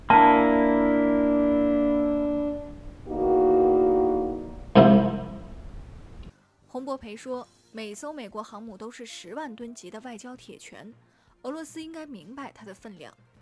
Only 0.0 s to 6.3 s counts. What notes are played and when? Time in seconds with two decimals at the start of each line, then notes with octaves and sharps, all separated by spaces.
0.10 A#3 D4 E4 A5
3.08 E2 D#3 A#3 D#4 F#4
4.76 C2 G#2 C3 F3 E4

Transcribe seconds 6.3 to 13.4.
洪博培说。每艘美国航母都是十万吨级的外交铁拳，俄罗斯应该明白它的分量。